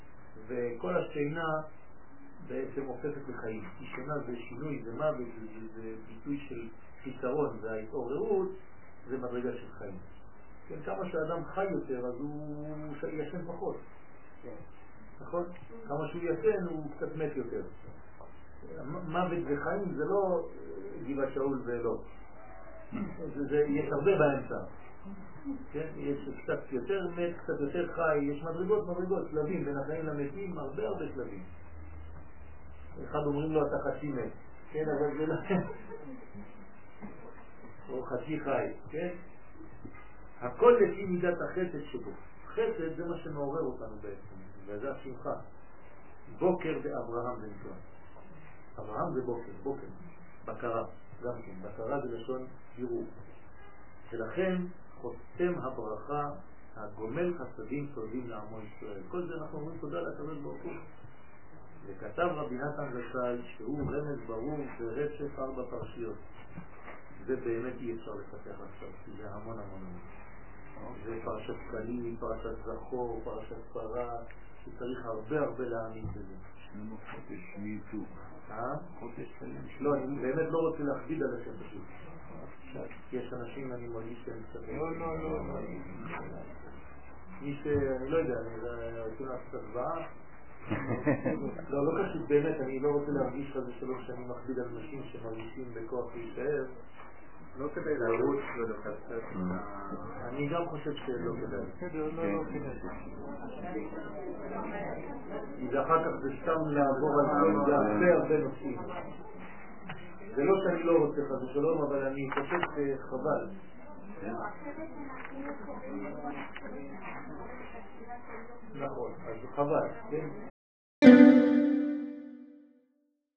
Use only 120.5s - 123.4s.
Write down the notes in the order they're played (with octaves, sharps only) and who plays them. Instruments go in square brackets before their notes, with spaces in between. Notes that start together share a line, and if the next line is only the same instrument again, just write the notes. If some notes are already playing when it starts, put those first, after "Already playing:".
[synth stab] B3 C4 D4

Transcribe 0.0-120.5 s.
וכל השינה בעצם הופכת לחיים. כי שינה זה שינוי, זה מוות, זה ביטוי של חיסרון, וההתעוררות זה מדרגה של חיים. כן, כמה שאדם חי יותר אז הוא ישן פחות. נכון? כמה שהוא ישן הוא קצת מת יותר. מוות וחיים זה לא גבעת שאול ולא. יש הרבה באמצע. כן? יש קצת יותר מת, קצת יותר חי, יש מדרגות, מדרגות, שלבים, בין החיים למתים, הרבה הרבה שלבים. אחד אומרים לו אתה חצי מת, כן, אבל זה לא... או חצי חי, כן? הכל לפי מידת החסד שבו. חסד זה מה שמעורר אותנו בעצם, וזה השמחה. בוקר באברהם זה נקרא. אברהם זה בוקר, בוקר, בקרה, גם כן, בקרה זה לשון עירוב. ולכן חותם הברכה הגומל חסדים טובים לעמו ישראל. כל זה אנחנו אומרים תודה לקדוש ברוך הוא. וכתב רבי נתן זצ"ל שהוא רמז ברור ברצף ארבע פרשיות. זה באמת אי אפשר לפתח עכשיו, כי זה המון המון המון. זה פרשת קלים, פרשת זכור, פרשת פרה, שצריך הרבה הרבה להעמיד בזה. חודש מיצוק. אה? חודש שלם. לא, אני באמת לא רוצה להכביד עליכם פשוט. יש אנשים, אני מרגיש שהם קצת... לא, לא, לא. מי ש... אני לא יודע, אני רוצים לעשות הצבעה? לא, לא פשוט, באמת, אני לא רוצה להרגיש חס ושלום שאני מכביד על אנשים שמרגישים בכוח להישאר. לא כדי לרוץ ולחסס. אני גם חושב שלא כדאי. בסדר, לא, לא כדאי. כי זה אחר כך זה סתם לעבור על זה הרבה הרבה נושאים. זה לא שאני לא רוצה חס ושלום, אבל אני חושב שחבל. נכון, אז חבל, כן?